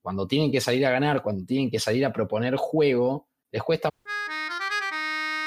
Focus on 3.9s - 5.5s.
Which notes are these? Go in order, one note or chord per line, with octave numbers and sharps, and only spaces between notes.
G#4
D#4
F4
G4
G#4
G4
D#4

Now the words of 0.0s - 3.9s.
Cuando tienen que salir a ganar, cuando tienen que salir a proponer juego, les cuesta